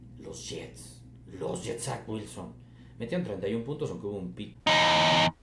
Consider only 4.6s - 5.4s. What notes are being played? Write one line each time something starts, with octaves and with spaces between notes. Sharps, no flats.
E2 D#4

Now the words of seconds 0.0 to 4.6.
los Jets, los Jets, Zach Wilson, metieron 31 puntos, aunque hubo un pick.